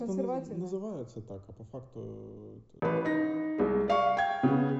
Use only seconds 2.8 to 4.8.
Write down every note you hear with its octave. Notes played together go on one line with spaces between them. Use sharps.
A1 B4
D#4 A#6
C2 G#3
D5 F5 C#6
G5 G#6
C#3 B3